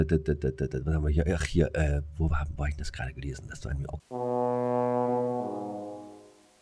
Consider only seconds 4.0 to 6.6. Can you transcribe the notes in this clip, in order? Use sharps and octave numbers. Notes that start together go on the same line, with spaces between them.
B2
B2
G#2